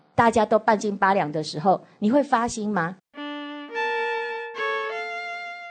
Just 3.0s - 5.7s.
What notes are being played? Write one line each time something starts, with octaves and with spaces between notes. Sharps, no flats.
D4
A#4 A5
A4 C#5
F5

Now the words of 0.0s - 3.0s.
大家都半斤八两的时候，你会发心吗？